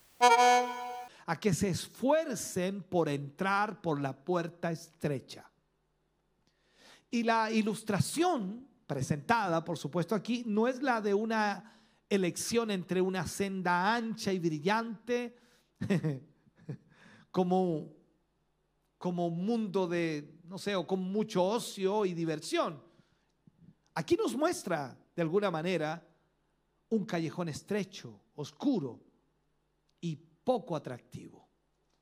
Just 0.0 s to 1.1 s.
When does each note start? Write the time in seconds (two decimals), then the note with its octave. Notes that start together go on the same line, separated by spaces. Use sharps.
0.22 B3
0.29 A#4
0.37 B3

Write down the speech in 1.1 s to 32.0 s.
a que se esfuercen por entrar por la puerta estrecha. Y la ilustración presentada, por supuesto, aquí no es la de una elección entre una senda ancha y brillante, como, como un mundo de, no sé, o con mucho ocio y diversión. Aquí nos muestra, de alguna manera, un callejón estrecho, oscuro y poco atractivo.